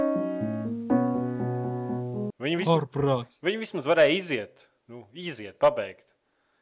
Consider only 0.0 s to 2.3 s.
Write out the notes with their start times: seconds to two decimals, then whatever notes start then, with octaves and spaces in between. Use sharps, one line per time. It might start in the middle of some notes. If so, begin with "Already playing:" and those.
Already playing: C#4 D#4
0.15 F#3
0.40 A2
0.65 A#3
0.90 B2 B3 C#4
1.15 B2
1.40 B2
1.65 B2
1.89 B2
2.14 G#3